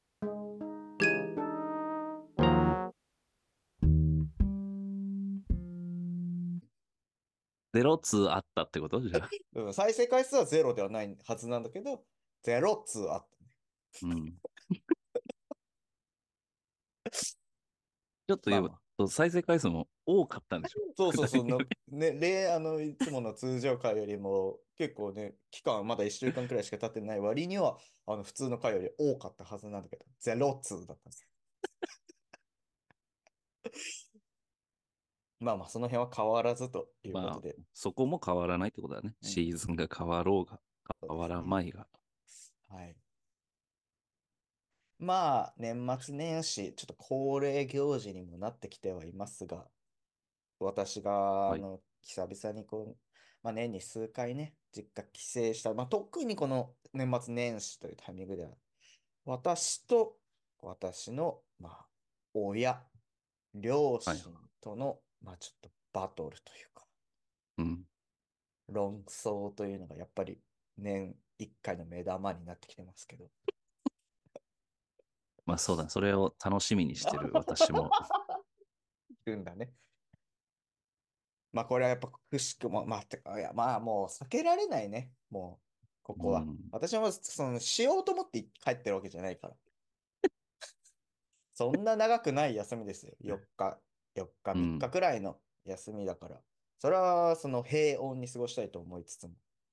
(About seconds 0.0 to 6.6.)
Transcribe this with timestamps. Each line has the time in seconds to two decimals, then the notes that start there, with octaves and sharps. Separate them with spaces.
0.22 G#3
0.61 D#4
1.00 C#3 E3 G#3 D#4 G4 G#6 D#7
1.37 D4 D#4 A4
2.39 D#2 F3 F#3 A#3 G#4 C5 A#5
3.83 D#2
4.40 G3
5.50 F3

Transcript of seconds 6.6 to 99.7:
ゼロ2あったってこと？じゃあ。うん、再生回数はゼロではないはずなんだけど、ゼロツーあったね。うん。ちょっと言うまあまと、再生回数も多かったんでしょ？そうそうそう、のね、例、あの、いつもの通常回よりも、結構ね、期間まだ1週間くらいしか経ってない割には、あの、普通の回より多かったはずなんだけど、ゼロツーだったんです。まあまあ、その辺は変わらずというこまあとで、、そこも変わらないってことだね。うんシーズンが変わろうが、変わらまいが。はい。まあ、年末年始、ちょっと恒例行事にもなってきてはいますが、私が、はいあの、久々にこう、まあ、年に数回ね、実家帰省した、まあ、特にこの年末年始というタイミングでは、私と私の、まあ、親、両親との、まあ、ちょっとバトルというか、うん。論争というのがやっぱり 年1回の目玉になってきてますけど。まあそうだね。それを楽しみにしてる私も。いるんだね。まあこれはやっぱくしくも、まあ、てかいやまあもう避けられないね、もう、ここは。うん私もそのしようと思って帰ってるわけじゃないから。そんな長くない休みですよ。4日、4日、うん3日くらいの休みだから。それはその平穏に過ごしたいと思いつつも。